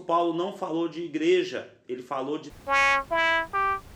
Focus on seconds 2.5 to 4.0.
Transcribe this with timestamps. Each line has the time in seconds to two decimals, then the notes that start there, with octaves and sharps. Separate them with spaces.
2.68 C#4
3.11 E4
3.54 G4